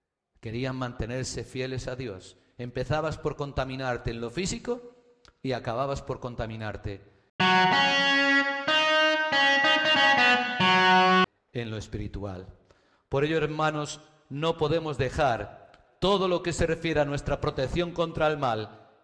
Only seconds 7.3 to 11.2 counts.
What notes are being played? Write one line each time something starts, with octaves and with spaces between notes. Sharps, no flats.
F#3
C#4
D#4
C#4
D#4
D#4
C#4
B3
F#3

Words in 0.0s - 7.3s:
Querían mantenerse fieles a Dios. Empezabas por contaminarte en lo físico y acababas por contaminarte